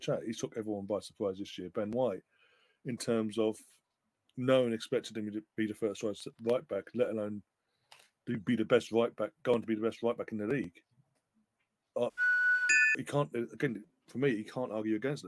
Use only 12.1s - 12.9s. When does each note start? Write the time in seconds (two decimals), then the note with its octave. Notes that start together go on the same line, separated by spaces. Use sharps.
12.18 F#6
12.69 A6 D#7 E7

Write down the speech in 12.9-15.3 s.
you can't again for me, you can't argue against it